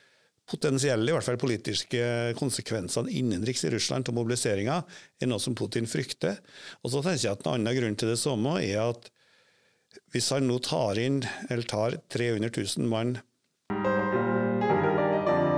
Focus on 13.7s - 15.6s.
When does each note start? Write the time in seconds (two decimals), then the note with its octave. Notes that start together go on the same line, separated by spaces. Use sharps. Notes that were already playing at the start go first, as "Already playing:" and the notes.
Already playing: G#2 G3
13.84 C5
13.99 C5
14.12 A#2 G3
14.61 G#4
14.69 G2 D#3 G3 A#4
14.83 A#4
14.98 D5
15.13 D#5
15.26 F2 D3 F3 D5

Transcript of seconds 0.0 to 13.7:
potensielle, i hvert fall politiske konsekvensene innenriks i Russland av mobiliseringa er noe som Putin frykter. Og så tenker jeg at En annen grunn til det samme er at hvis han nå tar inn, eller tar 300 000 mann